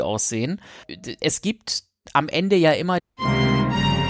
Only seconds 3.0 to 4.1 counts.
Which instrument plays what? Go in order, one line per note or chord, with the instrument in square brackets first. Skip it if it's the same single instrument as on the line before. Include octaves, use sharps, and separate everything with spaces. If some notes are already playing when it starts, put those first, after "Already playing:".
[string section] C#2 C3 D#3 G3 A#3 C6
G1 F2 C#3 G3 A#5